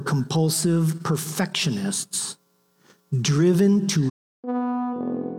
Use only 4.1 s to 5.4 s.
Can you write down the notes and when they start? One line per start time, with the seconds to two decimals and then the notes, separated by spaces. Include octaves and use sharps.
4.44 B3
4.95 F1